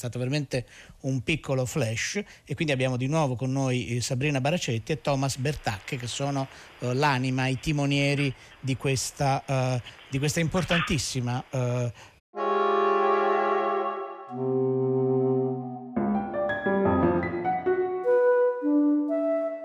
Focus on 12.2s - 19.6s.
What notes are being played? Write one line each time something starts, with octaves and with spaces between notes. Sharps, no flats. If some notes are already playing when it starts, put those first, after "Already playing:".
G#3 F4 G4 C#5 D5 E5
C3 B3
C#2
G5
D5
G#6
G3
F2
F3
B6
F#5
F#4
B4
D4
E5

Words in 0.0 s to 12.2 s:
stato veramente un piccolo flash e quindi abbiamo di nuovo con noi eh, Sabrina Baracetti e Thomas Bertacche che sono uh, l'anima, i timonieri di questa, uh, di questa importantissima uh,